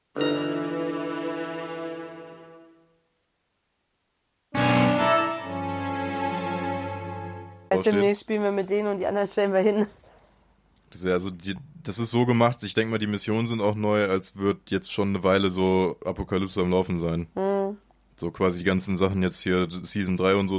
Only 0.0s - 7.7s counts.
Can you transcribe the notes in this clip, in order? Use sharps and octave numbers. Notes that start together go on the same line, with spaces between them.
G1 D3 E3 D#4 A#5
B1 C#4 D4
E4 A4 D5 A#5
G2 F3 C#4 A4